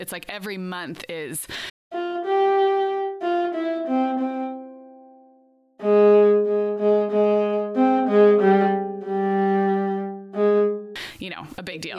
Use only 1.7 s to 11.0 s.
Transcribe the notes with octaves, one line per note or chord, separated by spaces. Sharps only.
F4
G4
F4
E4
C4
C4
G#3
G#3
G#3
G#3
C4
G#3
G3
G3
G#3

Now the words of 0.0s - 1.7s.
It's like every month is,